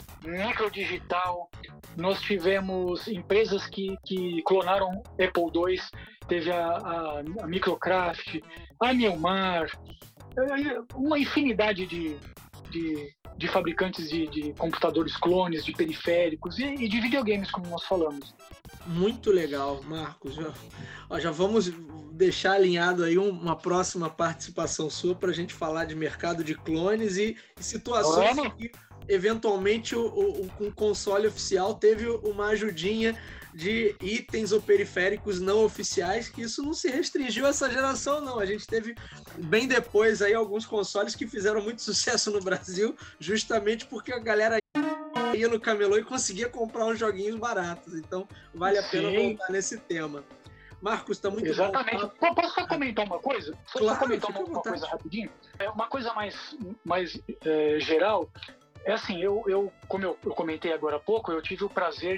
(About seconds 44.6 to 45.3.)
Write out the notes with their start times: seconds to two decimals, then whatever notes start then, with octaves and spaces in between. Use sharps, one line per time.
44.75 D4
44.82 D#4
45.16 A#3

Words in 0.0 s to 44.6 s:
Microdigital. Nós tivemos empresas que, que clonaram Apple II. Teve a, a, a Microcraft, a Nilmar, uma infinidade de, de, de fabricantes de, de, computadores clones, de periféricos e, e, de videogames, como nós falamos. Muito legal, Marcos. Já, ó, já vamos deixar alinhado aí uma próxima participação sua para a gente falar de mercado de clones e, e situações que eventualmente o, o, o, console oficial teve uma ajudinha de itens ou periféricos não oficiais, que isso não se restringiu a essa geração, não. A gente teve bem depois aí alguns consoles que fizeram muito sucesso no Brasil, justamente porque a galera